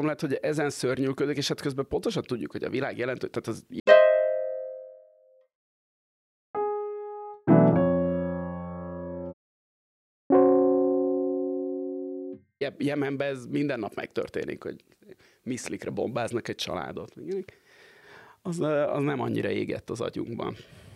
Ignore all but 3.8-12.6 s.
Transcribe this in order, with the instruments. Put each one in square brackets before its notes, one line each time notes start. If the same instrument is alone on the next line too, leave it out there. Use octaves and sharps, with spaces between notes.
[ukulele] C5 D#5 E5
[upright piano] G#4
B2 E3 F#3 A3 D4 E4
F2 C#5
[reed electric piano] C#4 F#4 C5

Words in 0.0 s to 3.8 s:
lehet, hogy ezen szörnyűködik, és hát közben pontosan tudjuk, hogy a világ jelentő, tehát az